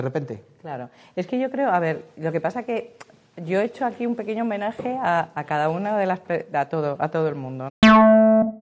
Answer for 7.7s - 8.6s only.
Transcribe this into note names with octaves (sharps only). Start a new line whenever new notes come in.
A3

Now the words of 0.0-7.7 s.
repente. Claro. Es que yo creo, a ver, lo que pasa que yo he hecho aquí un pequeño homenaje a, a cada una de las a todo a todo el mundo,